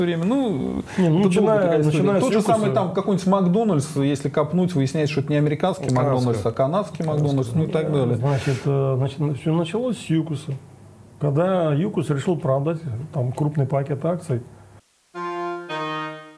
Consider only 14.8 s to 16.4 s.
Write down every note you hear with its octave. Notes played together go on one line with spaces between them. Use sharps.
F3 F4
D#3 D#4